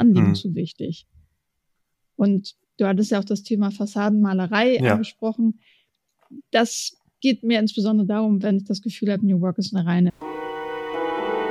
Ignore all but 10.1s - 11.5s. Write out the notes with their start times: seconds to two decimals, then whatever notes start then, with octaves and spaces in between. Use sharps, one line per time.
10.21 D#3 D#4 F#4 B4
10.94 E3
11.17 G3 A3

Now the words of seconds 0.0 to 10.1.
Anliegen hm. zu wichtig. Und du hattest ja auch das Thema Fassadenmalerei ja. angesprochen. Das geht mir insbesondere darum, wenn ich das Gefühl habe, New Work ist eine reine